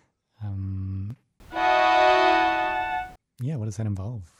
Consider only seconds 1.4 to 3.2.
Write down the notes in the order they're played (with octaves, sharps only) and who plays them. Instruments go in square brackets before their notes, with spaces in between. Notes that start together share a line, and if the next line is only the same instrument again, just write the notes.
[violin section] E4 F#4 D#5 [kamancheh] F#5 A5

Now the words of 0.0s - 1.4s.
Um,